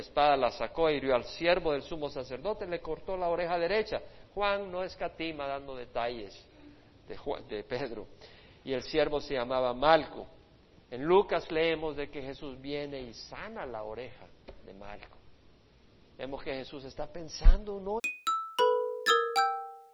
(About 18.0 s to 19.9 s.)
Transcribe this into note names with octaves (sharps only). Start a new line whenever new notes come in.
D#7
E6
A4 B4 B5
A#4 D#6 E6 G#6 A6
G5 E6 G6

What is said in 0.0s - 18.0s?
espada, la sacó hirió al siervo del sumo sacerdote, le cortó la oreja derecha. Juan no escatima dando detalles de, de Pedro y el siervo se llamaba Malco. En Lucas leemos de que Jesús viene y sana la oreja de Malco. Vemos que Jesús está pensando no